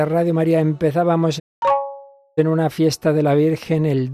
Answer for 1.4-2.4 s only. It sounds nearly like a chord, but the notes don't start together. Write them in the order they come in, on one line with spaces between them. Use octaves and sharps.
A#5 C#5 C#6 G#5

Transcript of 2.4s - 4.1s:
en una fiesta de la Virgen el